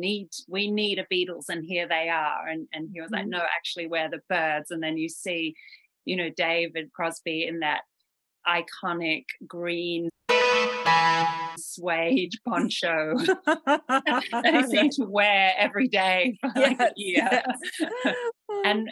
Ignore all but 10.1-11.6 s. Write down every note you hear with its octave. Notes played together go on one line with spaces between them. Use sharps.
A3 B4 D#5
B3
A3
E3 G#5 B5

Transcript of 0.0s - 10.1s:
need we need a Beatles, and here they are. And and he was like, Mhm. no, actually, we're the Byrds. And then you see, you know, David Crosby in that iconic green